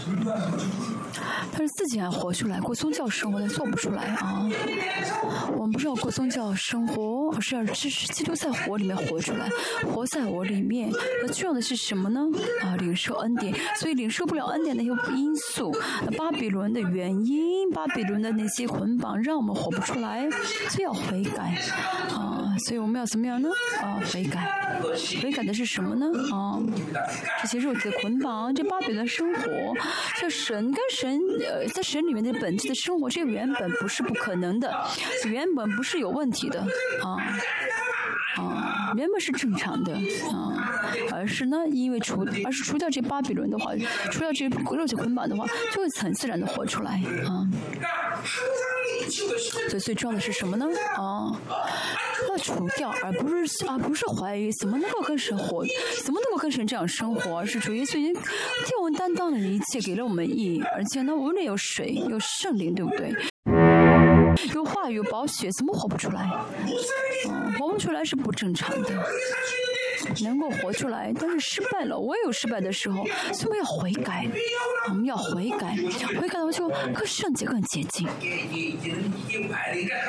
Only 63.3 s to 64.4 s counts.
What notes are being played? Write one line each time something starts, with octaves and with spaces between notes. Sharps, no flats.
E2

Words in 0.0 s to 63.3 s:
但是自己还活出来，过宗教生活他做不出来啊。我们不是要过宗教生活，而是要支持基督在火里面活出来，活在我里面。那重要的是什么呢？啊，领受恩典。所以领受不了恩典的那些因素，巴比伦的原因，巴比伦的那些捆绑，让我们活不出来，所以要悔改啊。所以我们要怎么样呢？啊，悔改。悔改的是什么呢？啊，这些肉体的捆绑，这巴比伦生活，这神跟神呃，在神里面的本质的生活，这原本不是不可能的。原本不是有问题的啊啊，原本是正常的啊，而是呢，因为除而是除掉这巴比伦的话，除掉这肉体捆绑的话，就会很自然的活出来啊。所以最重要的是什么呢？啊，要除掉，而不是啊，不是怀疑怎么能够跟神活，怎么能够跟神这样生活？而是主耶稣已经替我们担当了一切，给了我们意义，而且呢，无论有水，有圣灵，对不对？